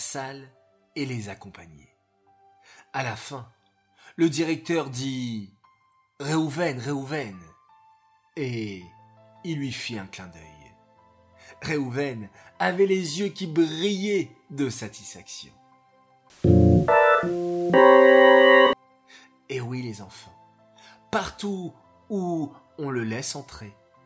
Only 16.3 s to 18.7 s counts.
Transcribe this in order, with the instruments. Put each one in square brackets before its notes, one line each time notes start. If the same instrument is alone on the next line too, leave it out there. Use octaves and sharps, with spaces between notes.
[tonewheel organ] F2 A#2 D3 F3 F#3
A#4 B4 D5 E5 A5
F3
C4 G4 C5 C#5 A#5 B5